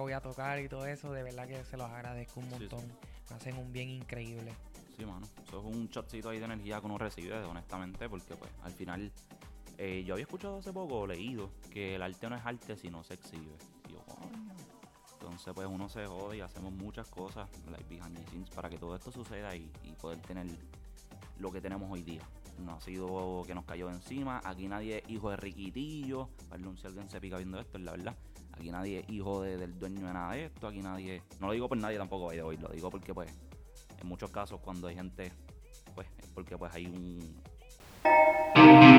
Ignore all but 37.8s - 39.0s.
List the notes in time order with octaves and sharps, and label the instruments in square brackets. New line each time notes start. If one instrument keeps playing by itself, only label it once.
[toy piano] F4 D#5 G5 A#5
[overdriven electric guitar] C3 [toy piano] D#4 A#4 F5 A#5
[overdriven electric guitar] C3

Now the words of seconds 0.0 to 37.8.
voy a tocar y todo eso, de verdad que se los agradezco un Sí, sí. montón. Me hacen un bien increíble. Sí, mano. Eso es un shotcito ahí de energía que uno recibe, honestamente, porque pues al final eh, yo había escuchado hace poco, leído, que el arte no es arte si no se exhibe. Y yo, Entonces, pues uno se jode y hacemos muchas cosas, like behind the scenes, para que todo esto suceda y, y poder tener lo que tenemos hoy día. No ha sido que nos cayó de encima. Aquí nadie es hijo de Riquitillo. Perdón si alguien se pica viendo esto, es la verdad. Aquí nadie es hijo de- del dueño de nada de esto. Aquí nadie. No lo digo por nadie tampoco, the way, Lo digo porque, pues, en muchos casos, cuando hay gente, pues, es porque, pues, hay un.